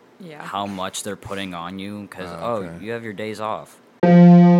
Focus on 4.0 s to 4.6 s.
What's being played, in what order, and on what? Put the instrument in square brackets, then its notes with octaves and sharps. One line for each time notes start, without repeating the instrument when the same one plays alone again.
[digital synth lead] F3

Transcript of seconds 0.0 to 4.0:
Yeah. how much they're putting on you because Ah, oh, okay. you have your days off.